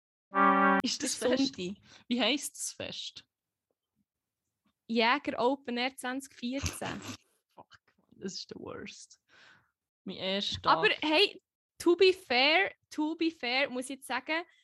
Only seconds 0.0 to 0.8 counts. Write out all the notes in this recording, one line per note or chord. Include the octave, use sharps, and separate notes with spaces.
G3 C#4 G4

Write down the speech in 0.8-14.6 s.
Ist das Der Fest? Sonntag. Wie heisst das Fest? Jäger Open Air 2014. Fuck, Mann, das ist der worst. Mein erster. Aber hey, to be fair, to be fair, muss ich jetzt sagen,